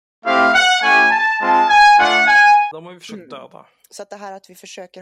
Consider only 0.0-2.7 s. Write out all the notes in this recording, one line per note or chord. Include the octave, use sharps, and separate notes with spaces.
A3 C4 E4 G4 F5
F#5
A3 C#4 E4 G4 G#5
A5
G#3 C4 F4 A5
G#5
A3 D4 F4 F#5
G#5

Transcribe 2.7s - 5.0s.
de har ju försökt mm. döda. Mm. Så att det här att vi försöker